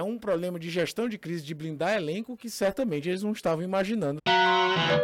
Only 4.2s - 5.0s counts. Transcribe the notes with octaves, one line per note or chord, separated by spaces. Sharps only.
F#3 F5 A#5 B6
C6
D2 E3
B4 D5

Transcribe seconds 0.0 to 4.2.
é um problema de gestão de crise, de blindar elenco, que certamente eles não estavam imaginando